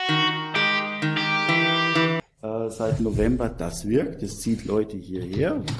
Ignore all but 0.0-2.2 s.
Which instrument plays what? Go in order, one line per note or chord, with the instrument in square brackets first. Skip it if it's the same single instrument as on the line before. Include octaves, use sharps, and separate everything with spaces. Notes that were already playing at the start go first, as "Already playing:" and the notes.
Already playing: [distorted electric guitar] F#4
[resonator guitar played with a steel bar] D#3
[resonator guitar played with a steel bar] G#3 [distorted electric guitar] G4
[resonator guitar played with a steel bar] D#3
[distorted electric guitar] G4
[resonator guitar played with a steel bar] E3
E3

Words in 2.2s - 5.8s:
äh, seit November, das wirkt, das zieht Leute hierher.